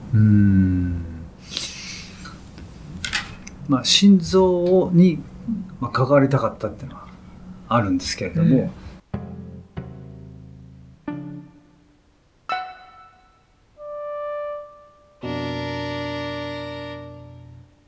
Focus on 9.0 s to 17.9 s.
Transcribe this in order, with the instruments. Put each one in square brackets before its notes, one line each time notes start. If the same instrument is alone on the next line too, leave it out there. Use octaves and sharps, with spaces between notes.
[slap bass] F2 C3 G3 G#3
D#2 C3 F#3
C#3 F3 D4
[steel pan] F#5 E6
[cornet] D5
[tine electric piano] F2 B2 [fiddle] D4 A#4